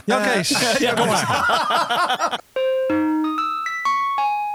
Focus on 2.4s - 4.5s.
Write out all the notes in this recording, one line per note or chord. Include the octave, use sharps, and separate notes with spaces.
C5
D#4
D#6
E6
B6
C#6
G#5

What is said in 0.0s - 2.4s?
Ja, Eh, Kees. Ja, kom maar.